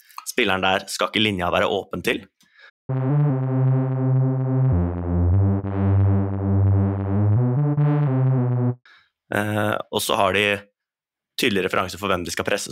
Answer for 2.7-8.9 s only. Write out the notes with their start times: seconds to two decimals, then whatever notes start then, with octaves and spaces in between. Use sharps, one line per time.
2.89 C3
3.10 D3
3.30 C3
4.72 F2
5.33 G2
5.63 G2
7.16 G#2
7.36 B2
7.57 D3
7.77 D3
8.07 C3
8.38 B2